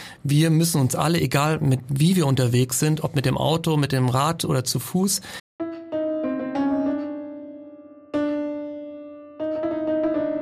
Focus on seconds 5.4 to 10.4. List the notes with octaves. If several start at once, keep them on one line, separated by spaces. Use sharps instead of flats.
E4
D#4
C4
C4
C#4
D#4
D4
D4
D#4
D#4
E4
D#4
D#4
E4
D4
D#4